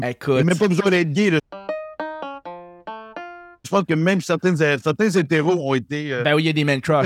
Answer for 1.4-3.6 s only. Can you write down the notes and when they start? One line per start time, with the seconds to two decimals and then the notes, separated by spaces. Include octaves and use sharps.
1.52 G3
1.69 D#5
2.00 D#4
2.22 C#4
2.45 F3
2.87 A3
3.16 F4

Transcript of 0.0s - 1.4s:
Écoute. même pas besoin d'être gay. là.